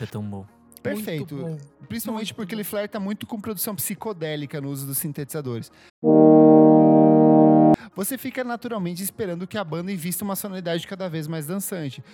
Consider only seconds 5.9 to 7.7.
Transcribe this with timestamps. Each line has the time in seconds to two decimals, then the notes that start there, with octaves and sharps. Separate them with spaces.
6.03 D#3 G3 A#3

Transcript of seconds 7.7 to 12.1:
Você fica naturalmente esperando que a banda invista uma sonoridade cada vez mais dançante.